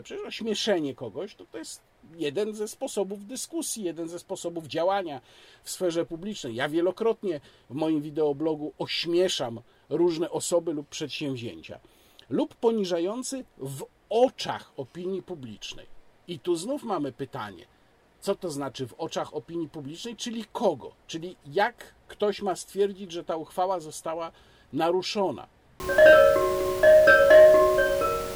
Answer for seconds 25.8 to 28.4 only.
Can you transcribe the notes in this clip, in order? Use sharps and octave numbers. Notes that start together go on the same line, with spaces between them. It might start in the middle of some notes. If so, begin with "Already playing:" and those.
Already playing: F#4
C#5
D#5
C#5
A#4
F#4
F#4
C#5 D#5
A#4 C#5
F#4 D#5
F#4
C#5
A#4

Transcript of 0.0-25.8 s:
Przecież ośmieszenie kogoś to, to jest jeden ze sposobów dyskusji, jeden ze sposobów działania w sferze publicznej. Ja wielokrotnie w moim wideoblogu ośmieszam różne osoby lub przedsięwzięcia. Lub poniżający w oczach opinii publicznej. I tu znów mamy pytanie. Co to znaczy w oczach opinii publicznej, czyli kogo? Czyli jak ktoś ma stwierdzić, że ta uchwała została naruszona.